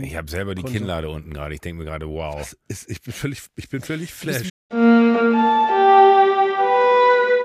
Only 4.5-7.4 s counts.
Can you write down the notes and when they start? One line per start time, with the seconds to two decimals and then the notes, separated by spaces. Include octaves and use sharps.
4.74 A#3
5.33 A5
5.73 G4
6.62 B4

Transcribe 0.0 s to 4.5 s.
Ich habe selber die Konsum. Kinnlade unten gerade. Ich denke mir gerade, wow. Ist, ich bin völlig, ich bin völlig Du bist wie flash.